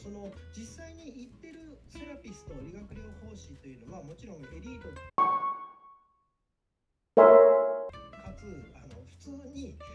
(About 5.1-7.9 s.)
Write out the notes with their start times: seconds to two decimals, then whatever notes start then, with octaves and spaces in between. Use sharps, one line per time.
5.18 C#6
7.17 A#4 C#5 E5 G#5 C6